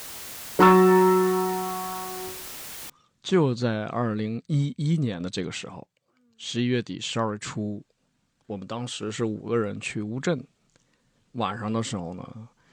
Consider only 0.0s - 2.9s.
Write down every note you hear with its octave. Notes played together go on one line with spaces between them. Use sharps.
F#3 F#4 A#5 C#6 E6 A6